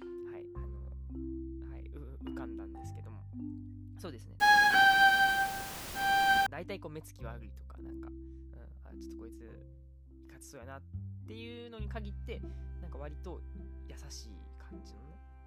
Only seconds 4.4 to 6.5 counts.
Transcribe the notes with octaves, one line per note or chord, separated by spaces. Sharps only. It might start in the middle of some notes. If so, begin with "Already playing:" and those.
Already playing: G#5
G5
G5